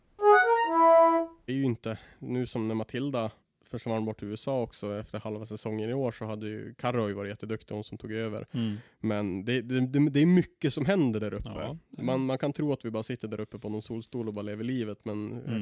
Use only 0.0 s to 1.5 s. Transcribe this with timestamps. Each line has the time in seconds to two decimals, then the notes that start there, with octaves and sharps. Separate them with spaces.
0.21 G#4
0.33 F#5
0.44 A#4
0.55 A#5
0.67 E4